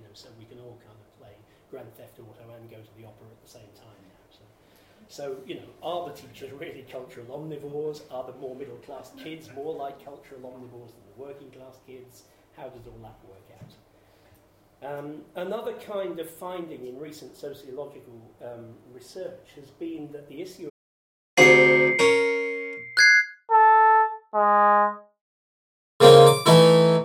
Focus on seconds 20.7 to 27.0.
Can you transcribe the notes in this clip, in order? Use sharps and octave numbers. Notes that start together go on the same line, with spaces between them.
D2 C3 G#4 C7 C#7
C#4 A#4
F#6 G#6 C7
A4
G#3
C#3 A#3 C4 D#4
D6
E3 A3 D#4 E4